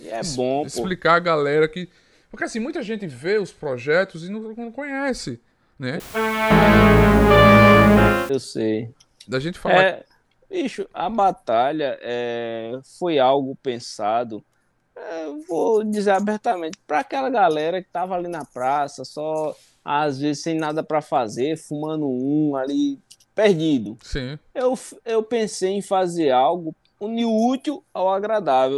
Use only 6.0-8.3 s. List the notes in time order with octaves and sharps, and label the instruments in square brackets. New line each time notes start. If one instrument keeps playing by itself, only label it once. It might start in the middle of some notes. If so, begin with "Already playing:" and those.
[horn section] A3
[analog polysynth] A1 G#3
[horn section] D5
C4 C#4 F4